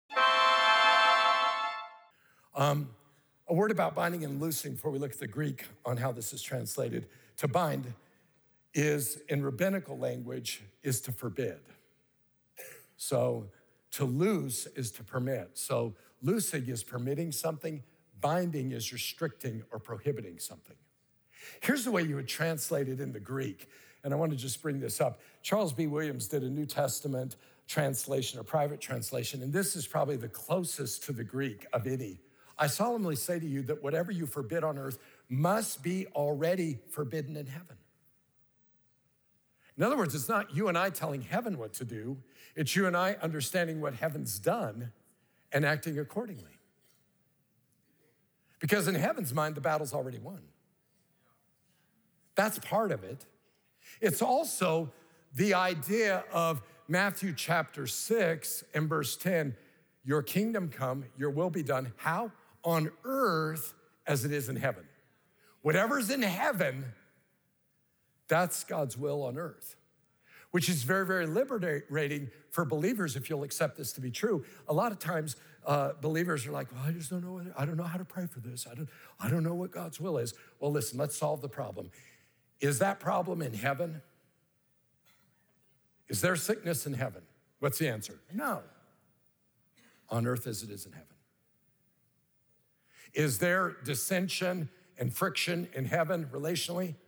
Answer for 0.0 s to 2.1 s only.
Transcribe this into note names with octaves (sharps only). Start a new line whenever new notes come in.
C4 E5 F5 A5 C6 C#6 E6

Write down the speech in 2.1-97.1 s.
Um, a word about binding and loosing before we look at the greek on how this is translated. To bind is in rabbinical language is to forbid. So to loose is to permit. So loosing is permitting something Binding is restricting or prohibiting something. Here's the way you would translate it in the Greek. And I want to just bring this up. Charles B. Williams did a New Testament translation, a private translation, and this is probably the closest to the Greek of any. I solemnly say to you that whatever you forbid on earth must be already forbidden in heaven. In other words, it's not you and I telling heaven what to do, it's you and I understanding what heaven's done and acting accordingly. Because in heaven's mind, the battle's already won. That's part of it. It's also the idea of Matthew chapter 6 and verse 10 Your kingdom come, your will be done. How? On earth as it is in heaven. Whatever's in heaven, that's God's will on earth which is very, very liberating for believers if you'll accept this to be true. A lot of times, uh, believers are like, well, I just don't know, what, I don't know how to pray for this. I don't, I don't know what God's will is. Well, listen, let's solve the problem. Is that problem in heaven? Is there sickness in heaven? What's the answer? No. On earth as it is in heaven. Is there dissension and friction in heaven relationally?